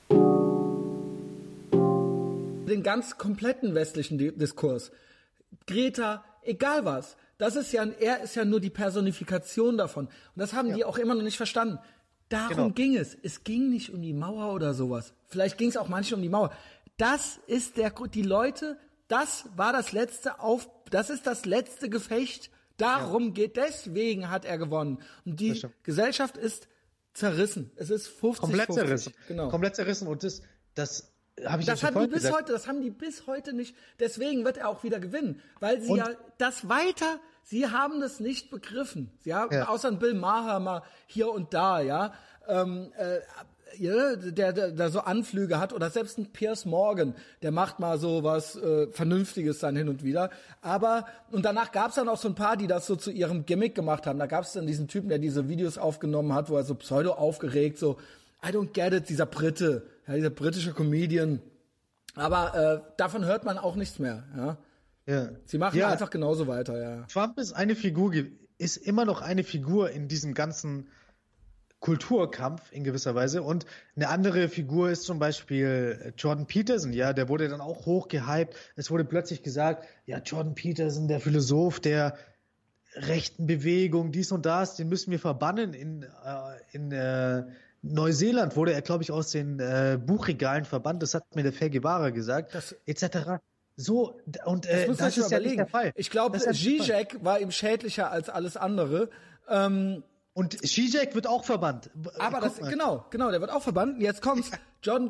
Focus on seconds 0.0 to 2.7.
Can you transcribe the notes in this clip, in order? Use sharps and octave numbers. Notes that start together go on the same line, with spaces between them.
C#3 E3 G3 A#3 D4 F#4 G#4
C3 F3 A3 C#4 F4 G4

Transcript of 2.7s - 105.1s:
den ganz kompletten westlichen Di- Diskurs. Greta, egal was. Das ist ja, er ist ja nur die Personifikation davon. Und das haben die auch immer noch nicht verstanden. Darum Genau. ging es. Es ging nicht um die Mauer oder sowas. Vielleicht ging es auch manchmal um die Mauer. Das ist der Grund. Die Leute, das war das letzte auf, das ist das letzte Gefecht. Darum geht, deswegen hat er gewonnen. Und die. Gesellschaft ist zerrissen. Es ist 50 komplett 50. zerrissen. Genau. Komplett zerrissen. Und das, das habe ich Das haben die bis gesagt. heute, das haben die bis heute nicht. Deswegen wird er auch wieder gewinnen, weil sie Und- ja das weiter, sie haben das nicht begriffen. Sie haben, Ja. außer ein Bill Maher mal hier und da, ja, ähm, äh, ja, der, der, der so Anflüge hat oder selbst ein Piers Morgan, der macht mal so was äh, Vernünftiges dann hin und wieder. Aber und danach gab's dann auch so ein paar, die das so zu ihrem Gimmick gemacht haben. Da gab's dann diesen Typen, der diese Videos aufgenommen hat, wo er so pseudo aufgeregt so I don't get it, dieser Brite, ja, dieser britische Comedian. Aber äh, davon hört man auch nichts mehr. Ja, Ja. sie machen ja, einfach genauso weiter. Ja. Trump ist eine Figur, ist immer noch eine Figur in diesem ganzen Kulturkampf in gewisser Weise. Und eine andere Figur ist zum Beispiel Jordan Peterson, ja, der wurde dann auch hochgehypt. Es wurde plötzlich gesagt, ja, Jordan Peterson, der Philosoph der rechten Bewegung, dies und das, den müssen wir verbannen. In, äh, in äh, Neuseeland wurde er, glaube ich, aus den äh, Buchregalen verbannt. Das hat mir der Fair Guevara gesagt, Das- etc. So, und äh, Das das ist ja nicht der Fall. Ich glaube. Zizek war ihm schädlicher als alles andere. Ähm, Und Zizek wird auch verbannt. aber Guck das, mal. genau, genau, der wird auch verbannt. Jetzt kommt's. Jordan